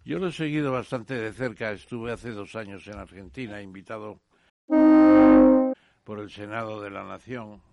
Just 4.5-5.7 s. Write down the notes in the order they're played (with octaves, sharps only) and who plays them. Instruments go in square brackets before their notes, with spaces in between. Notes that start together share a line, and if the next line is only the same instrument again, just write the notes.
[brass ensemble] C4 [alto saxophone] D#4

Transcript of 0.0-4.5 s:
Yo lo he seguido bastante de cerca. Estuve hace dos años en Argentina, invitado